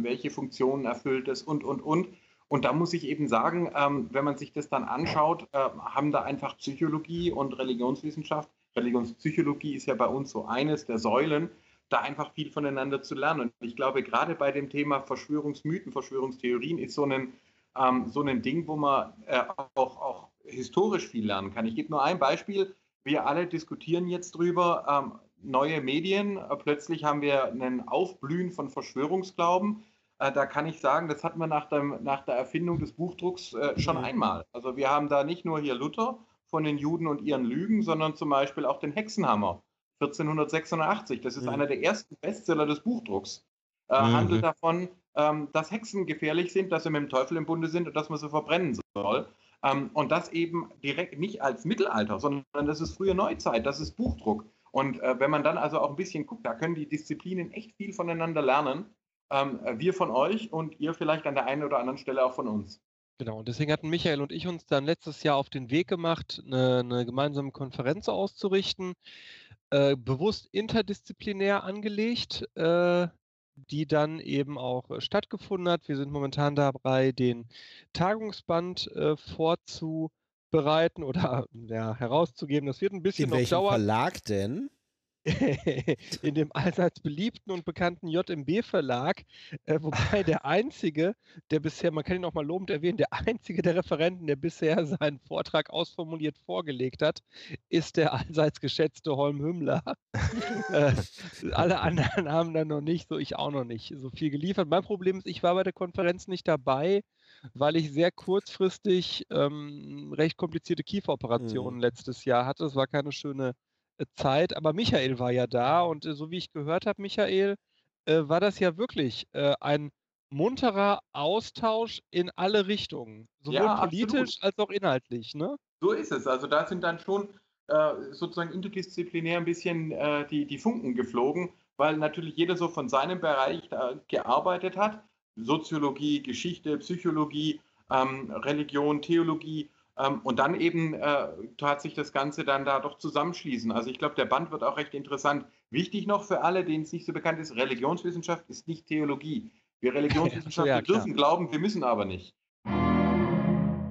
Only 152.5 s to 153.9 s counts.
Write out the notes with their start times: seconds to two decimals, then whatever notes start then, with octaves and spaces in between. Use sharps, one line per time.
152.67 E2 B2 G#3 B3 D4 F4
153.21 F2 C#3 E3 G#3